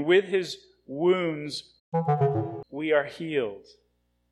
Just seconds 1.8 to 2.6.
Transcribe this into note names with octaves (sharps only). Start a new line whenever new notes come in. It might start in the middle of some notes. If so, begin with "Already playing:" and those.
E3
D3
C#3
A2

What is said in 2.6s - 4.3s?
we are healed.